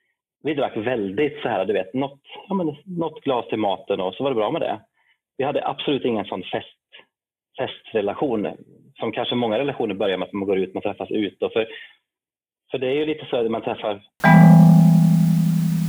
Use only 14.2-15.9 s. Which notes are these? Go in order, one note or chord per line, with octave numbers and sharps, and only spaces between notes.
E3 G3 G#3 B3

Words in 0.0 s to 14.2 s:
Vi drack väldigt så här, du vet, något, ja, men, något glas till maten och så var det bra med det. Vi hade absolut ingen sån fest, festrelation som kanske många relationer börjar med att man går ut, man träffas ut. För, för det är ju lite så att man träffar